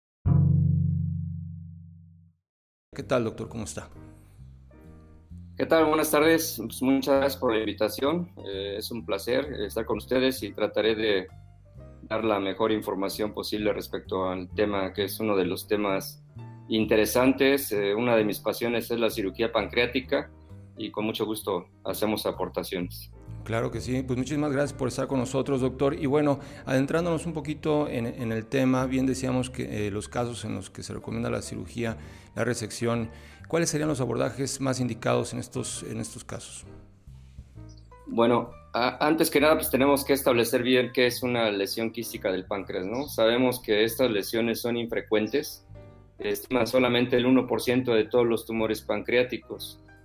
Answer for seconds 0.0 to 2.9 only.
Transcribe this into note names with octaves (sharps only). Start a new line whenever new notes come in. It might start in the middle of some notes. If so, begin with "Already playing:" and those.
F#2 C#3 E3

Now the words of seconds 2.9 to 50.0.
¿Qué tal, doctor? ¿Cómo está? ¿Qué tal? Buenas tardes. Pues muchas gracias por la invitación. es un placer estar con ustedes y trataré de dar la mejor información posible respecto al tema que es uno de los temas interesantes. una de mis pasiones es la cirugía pancreática y con mucho gusto hacemos aportaciones. Claro que sí, pues muchísimas gracias por estar con nosotros, doctor. Y bueno, adentrándonos un poquito en, en el tema, bien decíamos que eh, los casos en los que se recomienda la cirugía, la resección, ¿cuáles serían los abordajes más indicados en estos, en estos casos? Bueno, antes que nada, pues tenemos que establecer bien qué es una lesión quística del páncreas, ¿no? Sabemos que estas lesiones son infrecuentes, estima solamente el 1% de todos los tumores pancreáticos